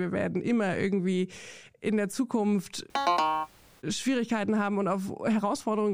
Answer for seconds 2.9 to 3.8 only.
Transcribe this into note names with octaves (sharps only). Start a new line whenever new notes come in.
C#4
F3
D#3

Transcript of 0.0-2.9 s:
Wir werden immer irgendwie in der Zukunft